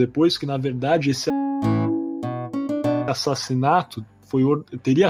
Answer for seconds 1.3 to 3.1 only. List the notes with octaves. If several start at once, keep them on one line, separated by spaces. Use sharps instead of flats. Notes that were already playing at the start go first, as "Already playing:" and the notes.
Already playing: C#4
A2 E3
B2
C#4
D4
B2 D4